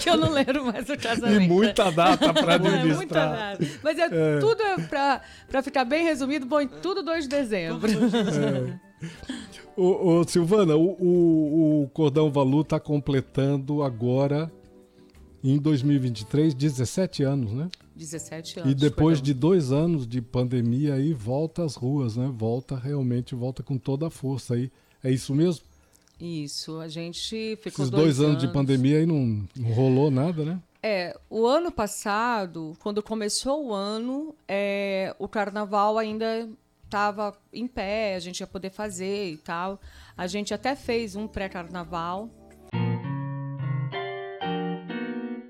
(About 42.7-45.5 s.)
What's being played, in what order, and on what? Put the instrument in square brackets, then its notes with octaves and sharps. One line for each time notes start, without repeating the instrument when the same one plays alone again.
[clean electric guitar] A#2 F3 B3 A#4
C#3
C3 D#3
E4 G4 D5 F5 C6
F3 D4 F#4 A#4 G5
A#3 B3 D#4 F#4 A#4